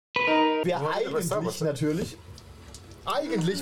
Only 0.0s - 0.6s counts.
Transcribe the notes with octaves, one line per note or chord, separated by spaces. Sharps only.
B4
D#4 A#4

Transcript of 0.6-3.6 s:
wir eigentlich natürlich eigentlich,